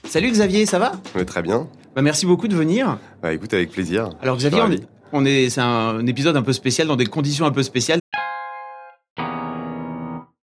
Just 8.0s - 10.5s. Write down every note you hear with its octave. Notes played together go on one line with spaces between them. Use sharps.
C5 F5 G#5
E2 C3 D#3 A#3 B3 C#4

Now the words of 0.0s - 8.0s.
Salut Xavier, ça va? Oui, très bien. Bah, merci beaucoup de venir. Bah, écoute, avec plaisir. Alors Xavier, on est, on est, c'est un, épisode un peu spécial dans des conditions un peu spéciales.